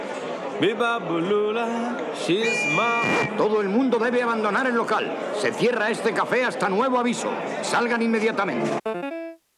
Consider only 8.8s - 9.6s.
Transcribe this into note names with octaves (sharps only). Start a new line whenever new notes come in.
A3
F3
C#4
E4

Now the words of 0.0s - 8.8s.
Biba Bulula, she's my... Todo el mundo debe abandonar el local. Se cierra este café hasta nuevo aviso. Salgan inmediatamente.